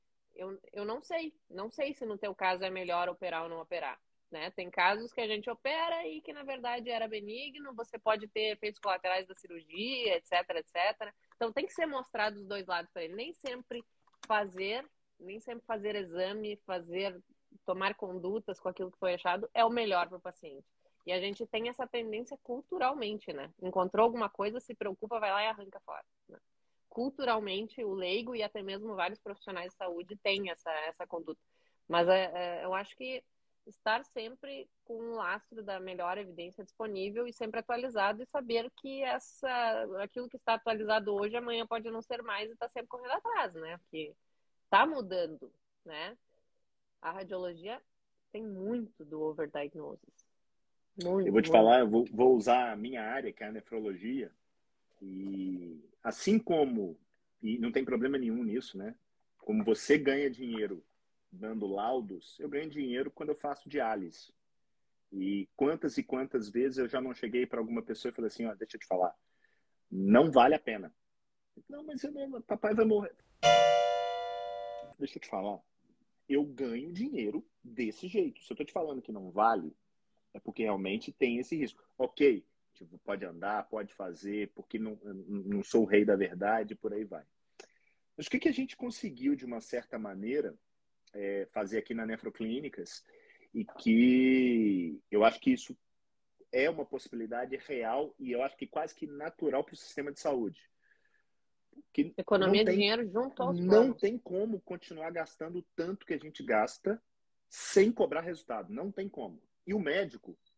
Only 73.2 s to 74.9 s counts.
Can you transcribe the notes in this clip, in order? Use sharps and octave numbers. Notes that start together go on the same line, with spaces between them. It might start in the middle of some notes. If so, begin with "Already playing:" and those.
B4 D5 F5